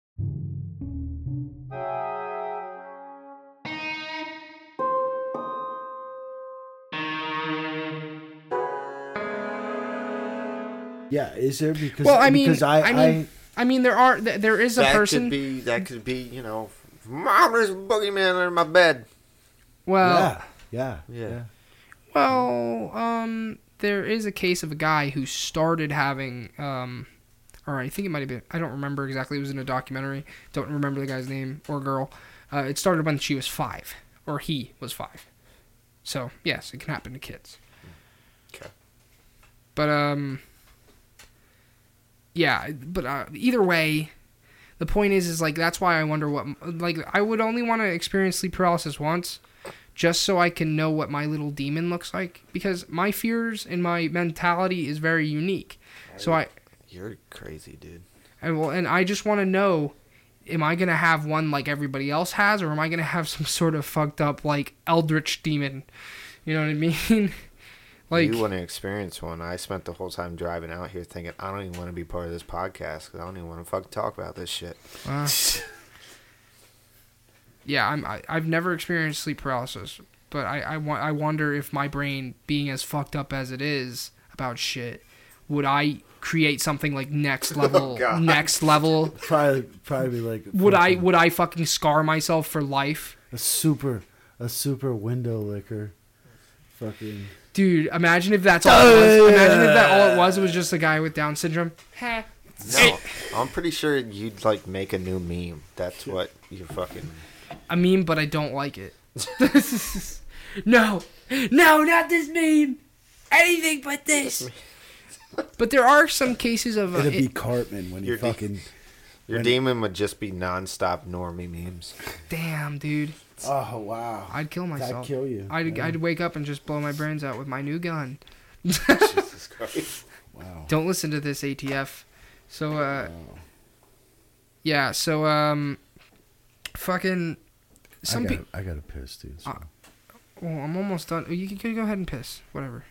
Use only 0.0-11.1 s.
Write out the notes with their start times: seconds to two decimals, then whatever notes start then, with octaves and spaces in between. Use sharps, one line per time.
0.18 G2 C#3 E3
0.81 D#1 C#4
1.26 C3 D4
1.72 F#3 G#4 E5 G5 D#6
2.76 C#4
3.66 D#4
4.79 C5
5.34 D#6
6.93 D#3
8.51 C#3 F#4 G#4 B4
9.16 G#3 A3 B3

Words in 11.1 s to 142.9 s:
Yeah, is there because Well, I mean, because I, I mean, I mean, there are there is a that person. could be. That could be. You know, mom, there's a boogeyman under my bed. well, yeah, yeah, Yeah. yeah. Well, um, there is a case of a guy who started having, um, or I think it might have been, I don't remember exactly. It was in a documentary. Don't remember the guy's name or girl. Uh, it started when she was five, or he was five. So yes, it can happen to kids. Okay. But um, yeah. But uh, either way, the point is, is like that's why I wonder what like I would only want to experience sleep paralysis once, just so I can know what my little demon looks like because my fears and my mentality is very unique. So I, You're crazy, dude. And well, and I just want to know. Am I gonna have one like everybody else has, or am I gonna have some sort of fucked up like eldritch demon? You know what I mean? like, you want to experience one. I spent the whole time driving out here thinking I don't even want to be part of this podcast because I don't even want to fucking talk about this shit. uh, yeah, I'm I, I've never experienced sleep paralysis, but I I, wa- I wonder if my brain being as fucked up as it is about shit, would I create something like next oh, level God. next level? Probably, probably like. Would I would I fucking scar myself for life? a super, a super window licker? Fucking. Dude, imagine if that's all it was. Imagine if that all it was was just a guy with Down syndrome. Heh. No, I'm pretty sure you'd like make a new meme. That's what you fucking. a meme, but I don't like it. no, no, not this meme. Anything but this. But there are some cases of uh, It'd be it- Cartman when he You're de- fucking. Your demon would just be non-stop normie memes. damn, dude. Oh wow! I'd kill myself. That'd kill you. I'd, Yeah. I'd wake up and just blow my brains out with my new gun. Jesus Christ. Wow. Don't listen to this ATF. So uh, Wow. yeah. So um, fucking some I people. got, I got to piss, dude. so- Uh, Well, I'm almost done. You can go ahead and piss. Whatever.